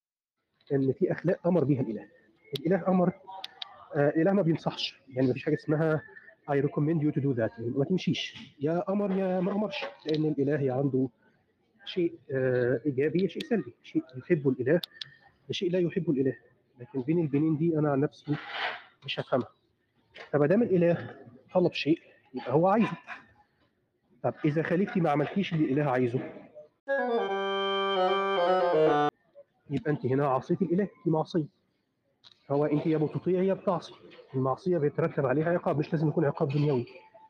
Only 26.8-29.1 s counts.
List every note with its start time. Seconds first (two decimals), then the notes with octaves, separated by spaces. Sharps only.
26.89 C#4
26.99 B3
27.09 A#3
27.18 G3
27.29 G3
27.96 F#3
28.08 G3
28.37 F3
28.47 F#3
28.61 F3
28.74 D#3
28.87 D3